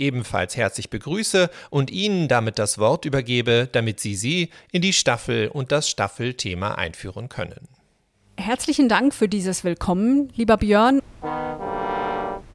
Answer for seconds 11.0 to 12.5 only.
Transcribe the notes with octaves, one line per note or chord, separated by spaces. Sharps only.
D#3 B3
B1 D3 G3 A#3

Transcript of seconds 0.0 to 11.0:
ebenfalls herzlich begrüße und Ihnen damit das Wort übergebe, damit Sie sie in die Staffel und das Staffelthema einführen können. Herzlichen Dank für dieses Willkommen, lieber Björn,